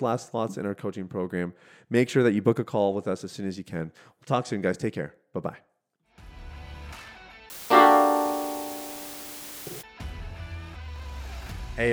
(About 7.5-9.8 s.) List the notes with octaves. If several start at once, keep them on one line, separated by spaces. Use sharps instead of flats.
A#3 D4 F#4 G4 A4 F5